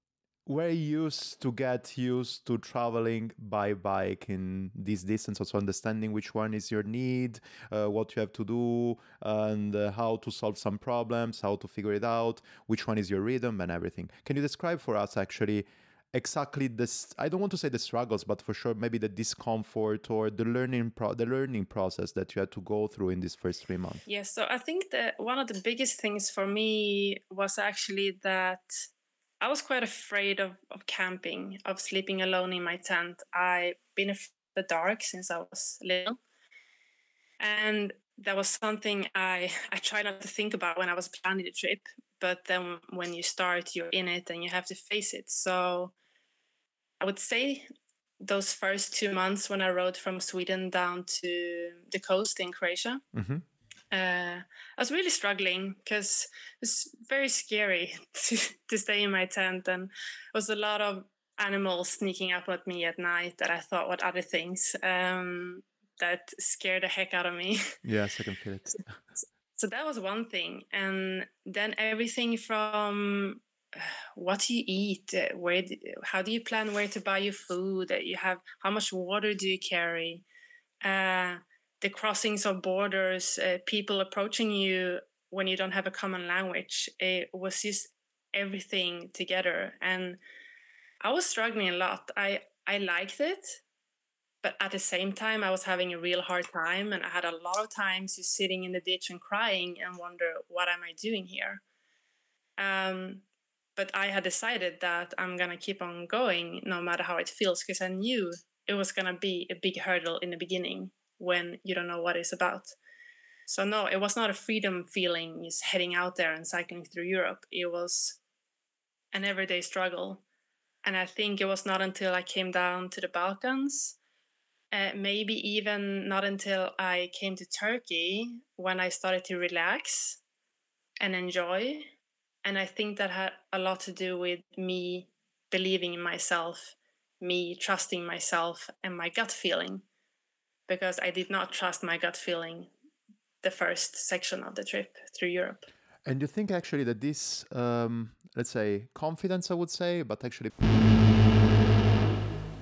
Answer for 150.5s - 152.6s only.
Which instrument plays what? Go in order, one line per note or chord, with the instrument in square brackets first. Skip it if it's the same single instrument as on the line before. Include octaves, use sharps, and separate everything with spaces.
[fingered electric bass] G#1 A2